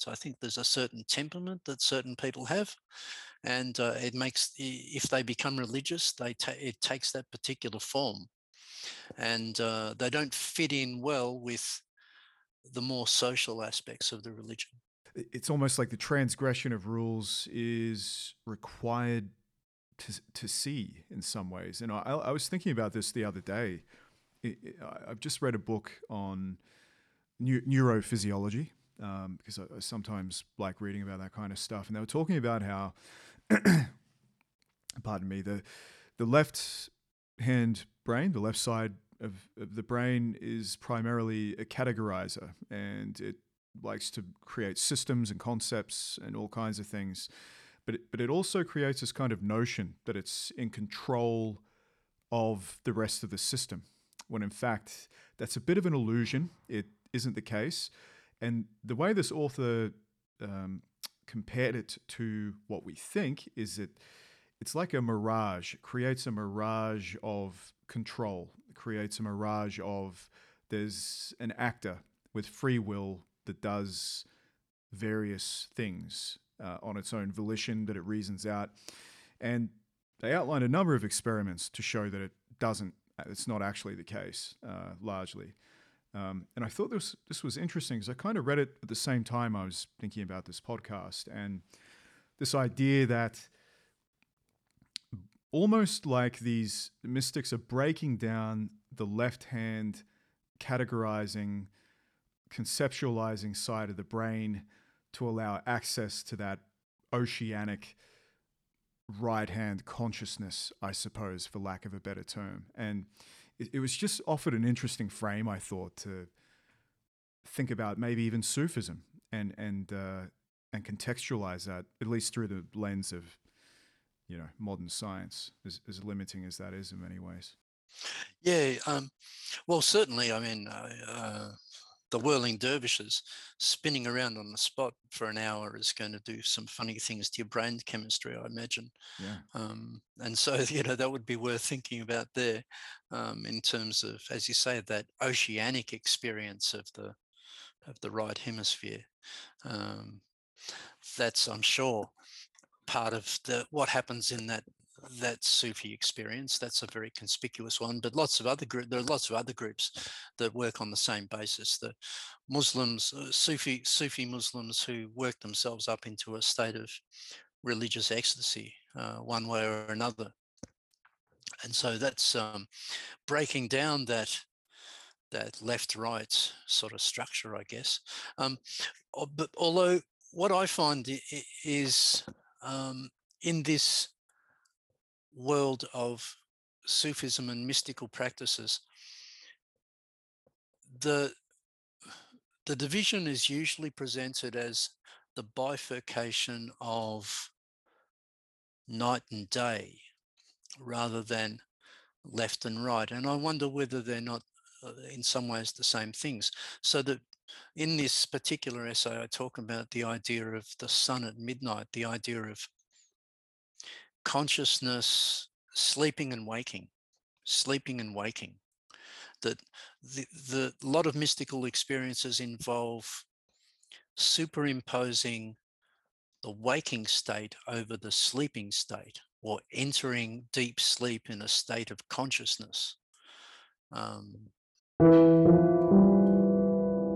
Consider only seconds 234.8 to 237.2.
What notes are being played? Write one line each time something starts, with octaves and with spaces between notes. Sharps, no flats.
E3
F3
G3